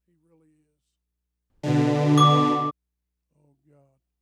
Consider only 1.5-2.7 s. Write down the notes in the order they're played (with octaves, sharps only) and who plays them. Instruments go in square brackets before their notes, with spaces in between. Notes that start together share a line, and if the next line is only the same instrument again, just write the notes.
[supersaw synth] B2 D3
[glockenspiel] D6